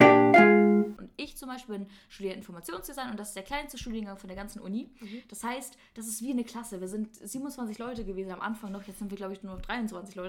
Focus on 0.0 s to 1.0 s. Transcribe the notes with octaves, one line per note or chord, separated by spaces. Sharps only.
A#2 D4 G4
G#3 F4 F5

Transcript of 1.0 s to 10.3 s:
Und ich zum Beispiel bin studiert Informationsdesign und das ist der kleinste Studiengang von der ganzen Uni. Mhm. Das heißt, das ist wie eine Klasse. Wir sind 27 Leute gewesen am Anfang noch, jetzt sind wir glaube ich nur noch 23 Leute.